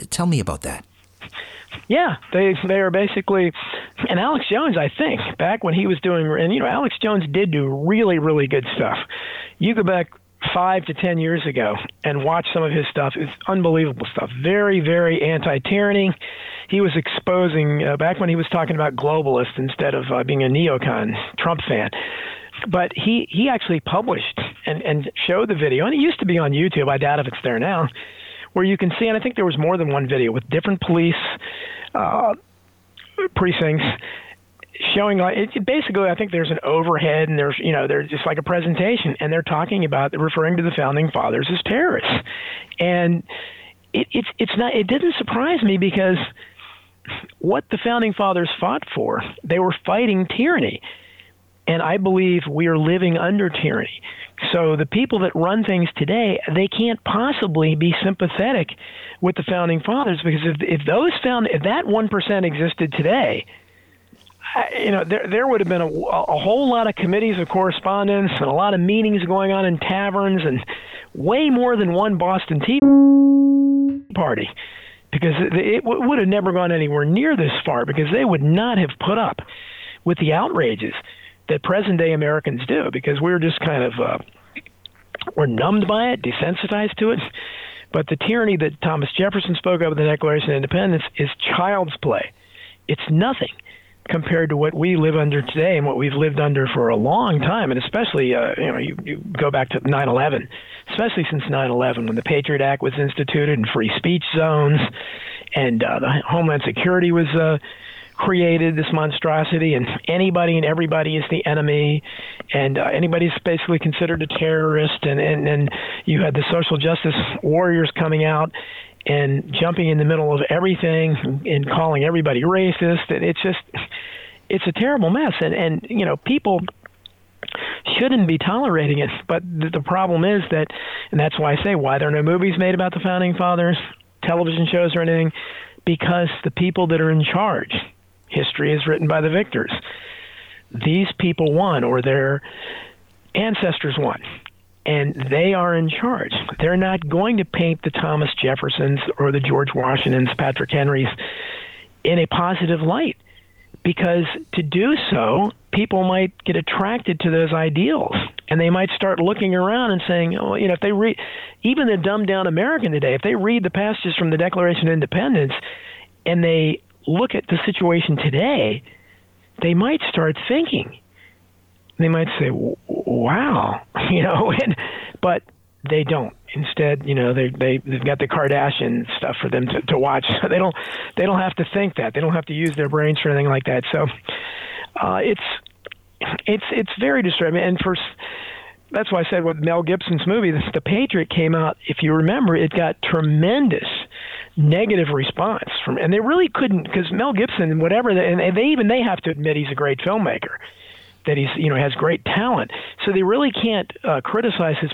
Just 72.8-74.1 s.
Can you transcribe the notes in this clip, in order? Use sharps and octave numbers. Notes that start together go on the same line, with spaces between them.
C#4